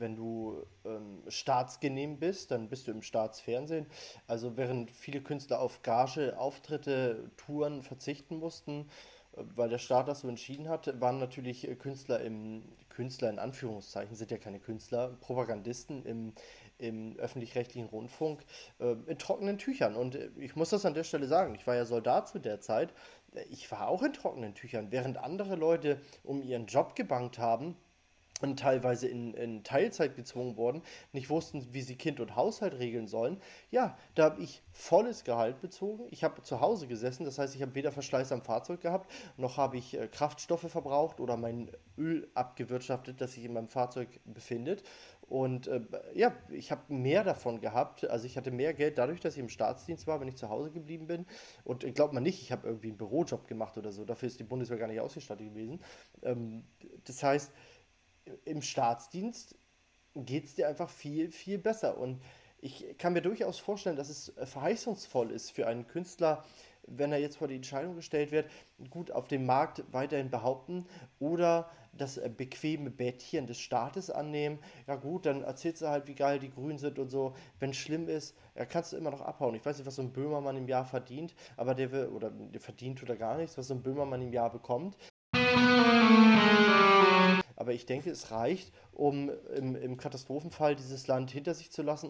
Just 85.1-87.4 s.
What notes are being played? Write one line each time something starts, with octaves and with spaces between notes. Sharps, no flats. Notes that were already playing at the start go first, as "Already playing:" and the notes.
B3
B3
A#3
A3
G#3
G3
F#3